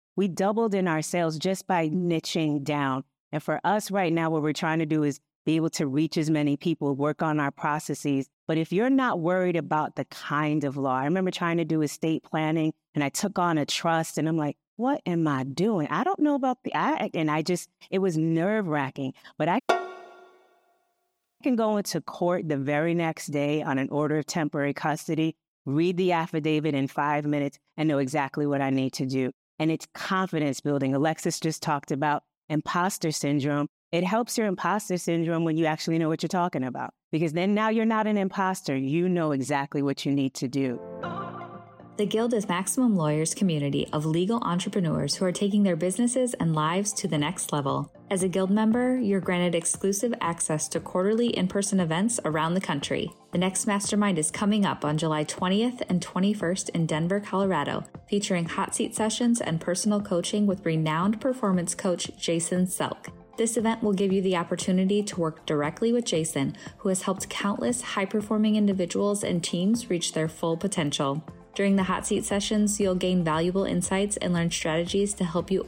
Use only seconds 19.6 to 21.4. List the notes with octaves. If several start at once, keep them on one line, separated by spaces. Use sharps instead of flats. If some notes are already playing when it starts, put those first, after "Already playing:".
F#4 F5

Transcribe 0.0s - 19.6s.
We doubled in our sales just by niching down. And for us right now, what we're trying to do is be able to reach as many people, work on our processes. But if you're not worried about the kind of law, I remember trying to do estate planning and I took on a trust and I'm like, what am I doing? I don't know about the, I, and I just, it was nerve wracking, but I